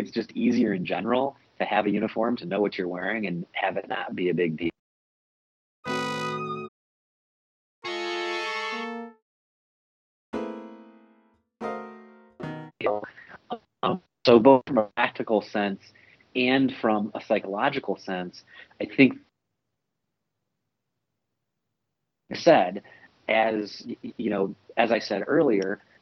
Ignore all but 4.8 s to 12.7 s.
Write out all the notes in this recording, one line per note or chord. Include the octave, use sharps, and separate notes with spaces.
A2 D#3 C4 F#4 B4 D#6
F4 G#4 A4 D#5 C#6
A#3
A3 A#3 C4 E4 G#4 B4
A3 F#4 A#4 C5 D#5 F5
B2 D#3